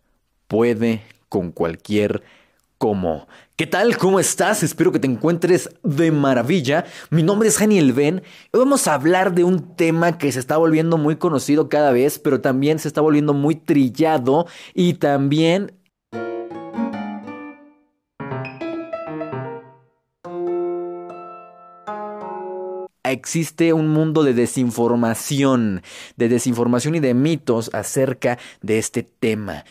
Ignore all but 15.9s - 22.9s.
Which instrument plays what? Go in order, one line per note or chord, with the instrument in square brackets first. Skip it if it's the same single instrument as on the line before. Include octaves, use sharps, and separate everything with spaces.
[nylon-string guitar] E4 F4 A#4 C5 C#5
E3 C#5
G#3 A#3 C#4
G#3 D4 D5 F5 F#5
B3 D4
[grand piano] C#3
C3
D#7
E4
E4
E5
D#3
E5
C3
A#4
[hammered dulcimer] F3
A4
E5
G#3
F#3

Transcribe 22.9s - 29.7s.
existe un mundo de desinformación, de desinformación y de mitos acerca de este tema.